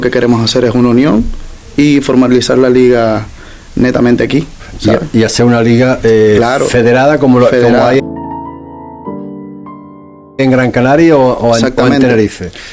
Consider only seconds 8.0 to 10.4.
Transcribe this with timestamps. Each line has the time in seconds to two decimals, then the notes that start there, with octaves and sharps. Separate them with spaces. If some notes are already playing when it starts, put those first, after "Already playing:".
Already playing: E2 C#3 E3 A3 C4 A5
8.16 A#5
8.24 A5
8.31 A#5
8.45 B5
9.05 D3 G3 A#3 B5
9.66 C6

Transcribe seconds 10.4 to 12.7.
en Gran Canaria o, o en- o en. Tenerife.